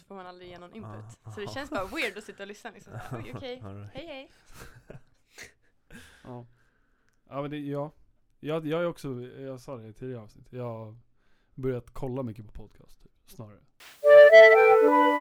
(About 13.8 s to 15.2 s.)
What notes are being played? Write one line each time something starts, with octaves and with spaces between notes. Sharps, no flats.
A4 D5
A4 E5
B4 G5
D4
B5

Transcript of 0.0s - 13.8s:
får man aldrig ge någon input. Ah, Så det aha. känns bara weird att sitta och lyssna liksom oj okej, All right. hej hej. Ja. Ja men det, ja. Jag, jag är också, jag sa det i tidigare avsnitt. Jag har börjat kolla mycket på podcast typ, snarare.